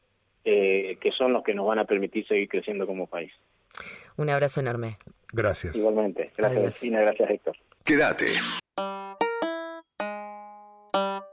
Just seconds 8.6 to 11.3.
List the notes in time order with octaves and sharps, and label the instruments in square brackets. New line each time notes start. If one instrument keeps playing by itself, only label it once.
[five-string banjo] G3
A#4
E4
G#3
G3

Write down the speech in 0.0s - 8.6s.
eh, que son los que nos van a permitir seguir creciendo como país. Un abrazo enorme. Gracias. Igualmente. Gracias, Delfina. Gracias, Héctor. Quédate.